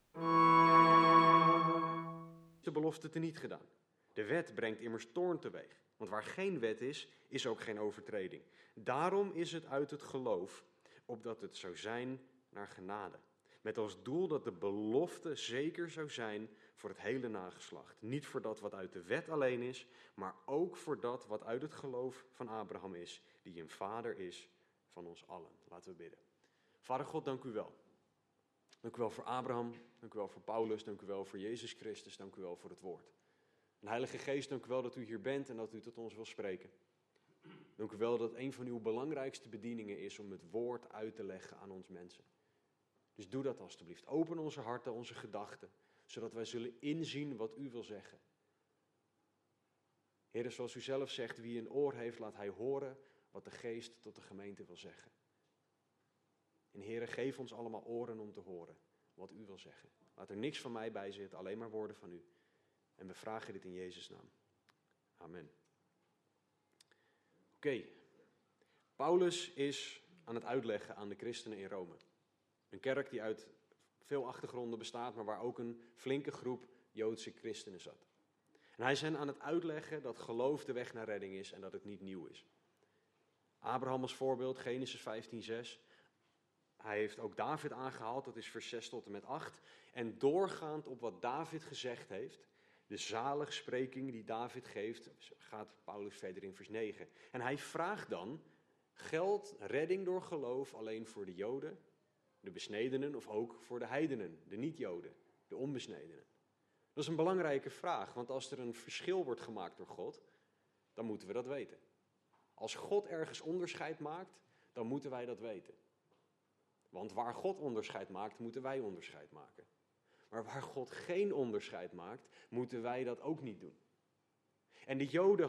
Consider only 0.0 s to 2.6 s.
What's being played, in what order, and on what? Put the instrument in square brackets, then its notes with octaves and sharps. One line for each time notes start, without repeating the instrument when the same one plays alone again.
[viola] E3 C#6